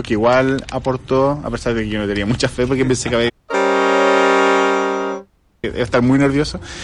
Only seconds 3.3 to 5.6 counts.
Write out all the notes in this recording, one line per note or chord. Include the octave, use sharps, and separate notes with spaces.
G3 C#4 A#4 C5 C#5 D#5